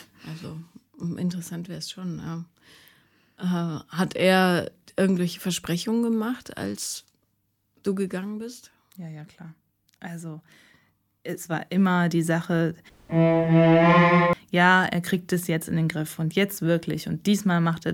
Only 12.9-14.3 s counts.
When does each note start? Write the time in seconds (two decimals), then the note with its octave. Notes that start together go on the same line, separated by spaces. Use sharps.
13.11 E3
13.47 E3
13.82 F3